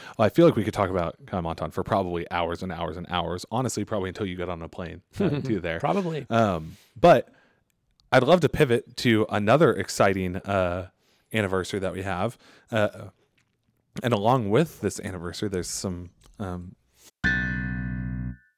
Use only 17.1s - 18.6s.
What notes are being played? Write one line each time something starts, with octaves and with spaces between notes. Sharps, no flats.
B1 C#3 F#6 G6 A6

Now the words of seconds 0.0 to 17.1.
Well, I feel like we could talk about Kalimantan for probably hours and hours and hours. Honestly, probably until you get on a plane uh, to there. Probably. Um, but I'd love to pivot to another exciting uh, anniversary that we have. Uh, and along with this anniversary, there's some um,